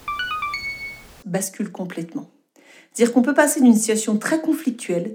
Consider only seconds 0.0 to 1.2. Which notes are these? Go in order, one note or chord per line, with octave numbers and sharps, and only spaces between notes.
D6
F#6
D#6
D6
C#7